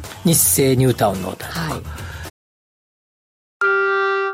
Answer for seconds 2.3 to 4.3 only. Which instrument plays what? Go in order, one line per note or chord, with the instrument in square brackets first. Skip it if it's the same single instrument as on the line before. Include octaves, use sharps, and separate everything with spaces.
[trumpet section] G4 [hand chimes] F6